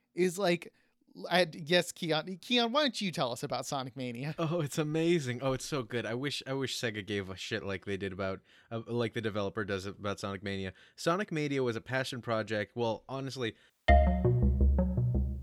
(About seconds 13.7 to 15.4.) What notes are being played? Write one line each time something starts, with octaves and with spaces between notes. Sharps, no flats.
C#2 D#5 F5
F#3
B2
C#2
C#2
F#3
B2
C#2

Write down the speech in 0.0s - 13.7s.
is like I, yes, Keon. Keon, why don't you tell us about Sonic Mania? Oh, it's amazing! Oh, it's so good. I wish I wish Sega gave a shit like they did about uh, like the developer does about Sonic Mania. Sonic Mania was a passion project. Well, honestly,